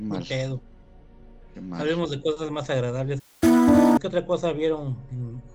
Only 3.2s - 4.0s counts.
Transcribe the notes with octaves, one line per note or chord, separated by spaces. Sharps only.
B3 E4
D4
D#4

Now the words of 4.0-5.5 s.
¿Qué otra cosa vieron en,